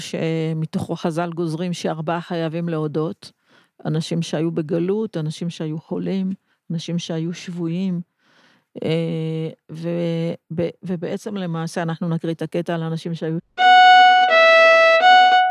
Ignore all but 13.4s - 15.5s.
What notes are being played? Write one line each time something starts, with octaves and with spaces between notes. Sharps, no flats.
F#5
E5
F#5